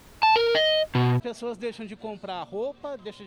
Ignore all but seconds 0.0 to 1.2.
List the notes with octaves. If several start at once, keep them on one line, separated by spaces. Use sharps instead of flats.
A5
A#4
D#5
B2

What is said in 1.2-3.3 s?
pessoas deixam de comprar roupa, deixam